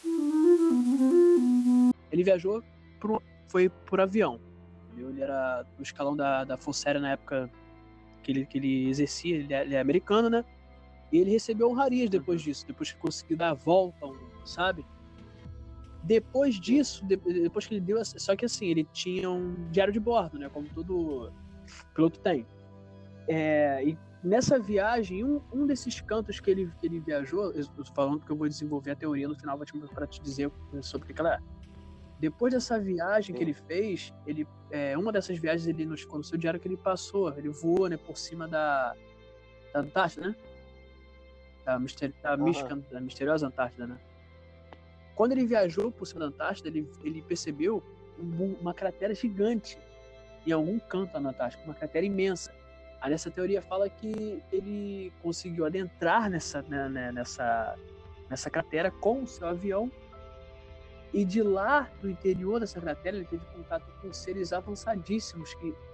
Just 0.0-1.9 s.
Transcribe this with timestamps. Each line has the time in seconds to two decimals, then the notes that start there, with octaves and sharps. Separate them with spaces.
0.04 E4
0.18 D4
0.30 D#4
0.44 F4
0.57 E4
0.70 B3
0.84 B3
0.92 C#4
0.97 C4
1.11 F4
1.37 B3
1.64 B3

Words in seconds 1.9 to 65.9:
Ele viajou por um, foi por avião. entendeu? Ele era do escalão da, da Força Aérea na época que ele, que ele exercia. Ele é, ele é americano, né? E ele recebeu honrarias depois disso, depois que conseguiu dar a volta ao mundo, sabe? Depois disso, de- depois que ele deu. Só que assim, ele tinha um diário de bordo, né? Como todo piloto tem. É, e nessa viagem, um, um desses cantos que ele, que ele viajou, eu tô falando que eu vou desenvolver a teoria no final, vou te, pra te dizer sobre o que que ela é. Depois dessa viagem que Sim. ele fez, ele, é, uma dessas viagens ele nos ficou no seu diário que ele passou, ele voou né, por cima da, da Antártida, né? Da, da, mística- da misteriosa Antártida, né? Quando ele viajou por da Antártida, ele, ele percebeu um- uma cratera gigante em algum canto na Antártica, uma cratera imensa. Aí essa teoria fala que ele conseguiu adentrar nessa, né, né, nessa, nessa cratera com o seu avião e de lá, do interior dessa cratera, ele teve contato com seres avançadíssimos que